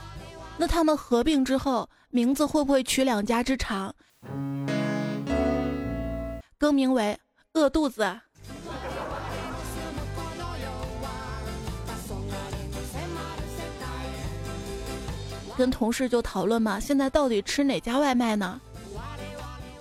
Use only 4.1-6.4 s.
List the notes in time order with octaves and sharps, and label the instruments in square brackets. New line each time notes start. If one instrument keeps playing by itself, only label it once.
[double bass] C#3
[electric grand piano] E3 G#3
[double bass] D2 B3 [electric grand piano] C#4 E5
[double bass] A#1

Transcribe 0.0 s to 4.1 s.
那他们合并之后，名字会不会取两家之长，